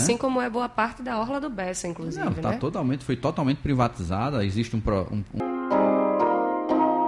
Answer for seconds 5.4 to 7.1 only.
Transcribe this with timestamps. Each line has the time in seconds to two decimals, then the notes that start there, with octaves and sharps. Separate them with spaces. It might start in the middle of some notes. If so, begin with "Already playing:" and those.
Already playing: C4 F4 G#4 C5
5.70 G3 C4 D#4 G#4
6.19 A#3 F4 A#4
6.69 F3 C4 D#4